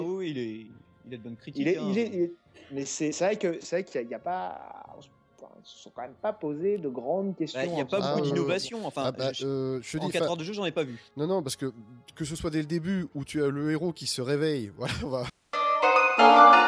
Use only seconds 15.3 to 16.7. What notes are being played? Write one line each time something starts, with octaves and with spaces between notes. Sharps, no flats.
D4 D#5
D#4 C5 F#5
D#6
A#3 C#4 D4 A4 F5 G5
F5 D6 F#6
F4 C5 F#5 A#5